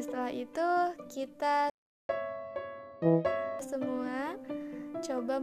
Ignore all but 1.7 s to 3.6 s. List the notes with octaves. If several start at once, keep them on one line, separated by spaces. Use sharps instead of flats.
C#5 E5
C#5
E3 D#5
C#5 E5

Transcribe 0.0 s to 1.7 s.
setelah itu kita